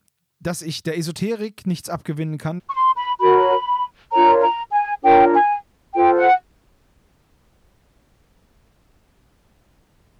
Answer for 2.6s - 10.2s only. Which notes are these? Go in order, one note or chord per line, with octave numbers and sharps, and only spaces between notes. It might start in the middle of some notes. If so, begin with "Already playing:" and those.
C#6
C6
B5
F#4 A#4 C#5 B5
D4 F4 A#4 C#5 A#5
A#5
G#5
D4 F4 A#4 C#5 G5
G#5
F4 A4 C5 G5
F#5